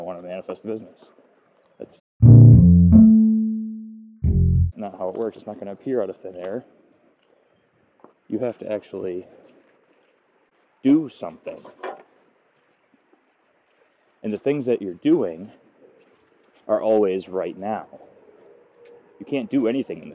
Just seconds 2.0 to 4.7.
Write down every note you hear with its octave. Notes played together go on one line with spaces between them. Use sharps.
A#2 D3
F2
A3
F1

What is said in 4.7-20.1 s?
not how it works. It's not going to appear out of thin air. You have to actually do something. And the things that you're doing are always right now. You can't do anything in the